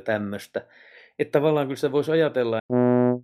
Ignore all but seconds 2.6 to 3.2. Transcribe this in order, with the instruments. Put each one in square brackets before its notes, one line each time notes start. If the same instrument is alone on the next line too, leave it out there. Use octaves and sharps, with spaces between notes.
[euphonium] B2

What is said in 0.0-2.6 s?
tämmöistä että tavallaan kyllä se voisi ajatella,